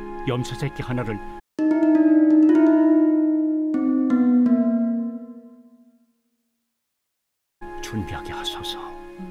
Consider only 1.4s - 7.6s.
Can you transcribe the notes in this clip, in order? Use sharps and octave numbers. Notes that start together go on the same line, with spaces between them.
D#4
E4
D#4
D4
D#4
D#4
F4
E4
D#4
C4
B3
A#3